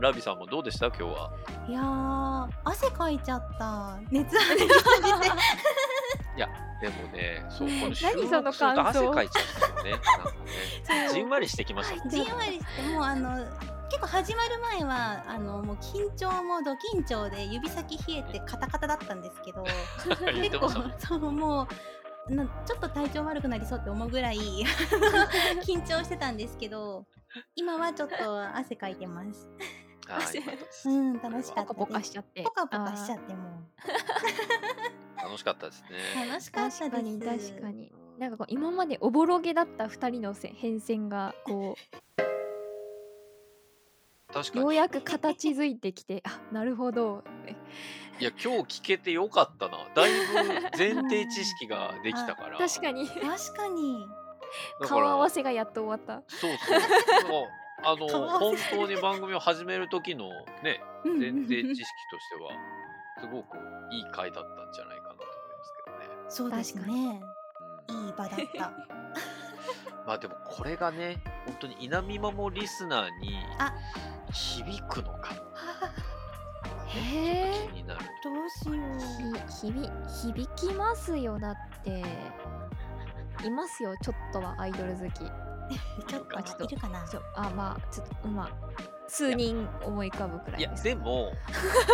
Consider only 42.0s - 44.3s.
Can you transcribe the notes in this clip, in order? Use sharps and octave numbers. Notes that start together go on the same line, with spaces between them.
G#4 C5 D#5 E5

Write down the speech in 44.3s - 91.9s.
うようやく形づいてきてあなるほど。いや、今日聞けてよかったな。だいぶ前提知識ができたから。確かに。確かに顔合わせがやっと終わった。そうそう。そう。あの、本せ。当に番組を始める時のね、うん。前提知識としては、すごくいい回だったんじゃないかなと思いますけどね。そうです確ね。うん。いい場だった。まあでもこれがね、本当に稲見まもリスナーにあ。響くのか。へえ気になる。どうしよう。ひ響響きますよだっていますよ。ちょっとはアイドル好き。ちょっあちょっと。といるかな？あまあちょっとまあ数人思い浮かぶくらいやいですでも